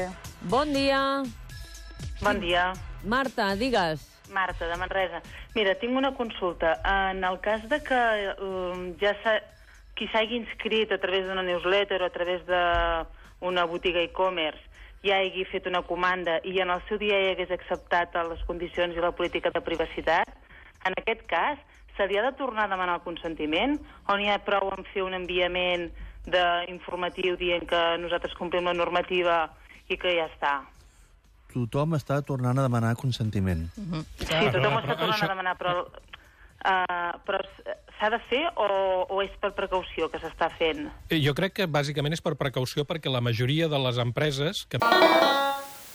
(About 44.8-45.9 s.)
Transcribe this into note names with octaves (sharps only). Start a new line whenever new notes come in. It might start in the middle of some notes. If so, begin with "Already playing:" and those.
A#3
F#4
E4
C4
C#4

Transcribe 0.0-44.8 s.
Bon dia. Bon dia. Marta, digues. Marta, de Manresa. Mira, tinc una consulta. En el cas de que um, ja qui s'hagi inscrit a través d'una newsletter o a través d'una botiga e-commerce ja hagi fet una comanda i en el seu dia ja hagués acceptat les condicions i la política de privacitat, en aquest cas, se li ha de tornar a demanar el consentiment o n'hi ha prou en fer un enviament de informatiu dient que nosaltres complim la normativa i que ja està? Tothom està tornant a demanar consentiment. Sí, tothom ho però està tornant això- a demanar, però, uh, però s'ha de fer o, o és per precaució que s'està fent? Eh, Jo crec que bàsicament és per precaució perquè la majoria de les empreses que